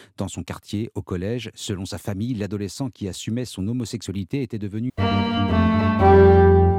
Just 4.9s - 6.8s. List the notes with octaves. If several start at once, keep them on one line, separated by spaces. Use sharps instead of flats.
G2 A#3
G2
G2
F2 A3
G2
F2 G3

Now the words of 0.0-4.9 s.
Dans son quartier, au collège, selon sa famille, l'adolescent qui assumait son homosexualité était devenu